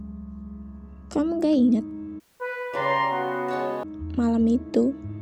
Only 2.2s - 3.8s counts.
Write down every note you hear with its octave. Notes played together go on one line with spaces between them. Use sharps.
B4
C#3 G3 D5 A#5 C6
B3 F#4
G#3 C#5 A5